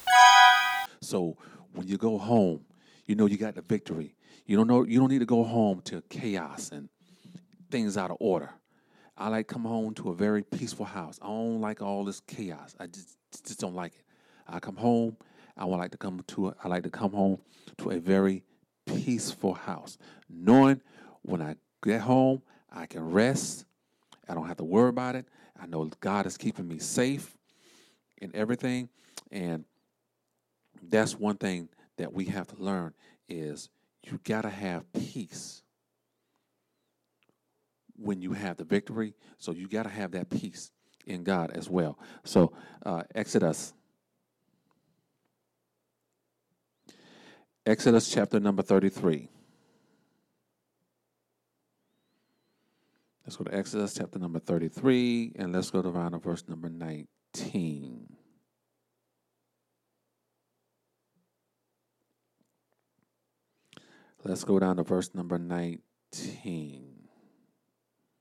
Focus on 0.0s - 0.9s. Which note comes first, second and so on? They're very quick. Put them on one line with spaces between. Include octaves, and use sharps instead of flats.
F#5 G#6 B5 D#6 G5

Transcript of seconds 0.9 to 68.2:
So when you go home, you know you got the victory. You don't know you don't need to go home to chaos and things out of order. I like come home to a very peaceful house. I don't like all this chaos. I just just don't like it. I come home. I would like to come to. A, I like to come home to a very peaceful house, knowing when I get home I can rest. I don't have to worry about it. I know God is keeping me safe in everything, and that's one thing that we have to learn is you got to have peace when you have the victory. So you got to have that peace. in God as well. So, uh, Exodus. Exodus chapter number 33. Let's go to Exodus chapter number 33 and let's go to around verse number 19. Let's go down to verse number 19.